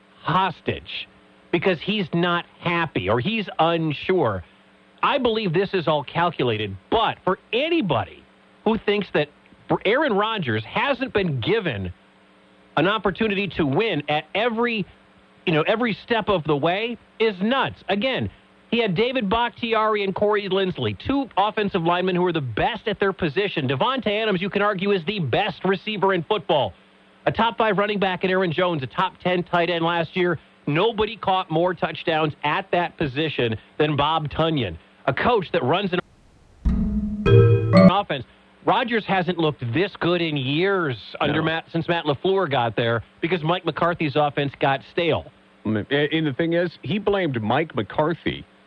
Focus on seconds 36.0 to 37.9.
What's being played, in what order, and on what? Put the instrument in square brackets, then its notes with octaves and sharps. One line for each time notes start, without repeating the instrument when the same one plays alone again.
[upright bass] G#3 A3
[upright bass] A2 [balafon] G4 A#4
[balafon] F3 F#3 E5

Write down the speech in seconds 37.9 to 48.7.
offense. Rodgers hasn't looked this good in years under No. Matt since Matt LaFleur got there because Mike McCarthy's offense got stale. Mm, eh, and the thing is, he blamed Mike McCarthy